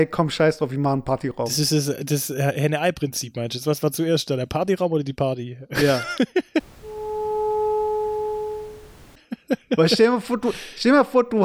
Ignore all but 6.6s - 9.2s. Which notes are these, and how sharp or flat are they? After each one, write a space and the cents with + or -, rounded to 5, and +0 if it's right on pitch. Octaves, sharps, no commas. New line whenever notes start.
G#4 +45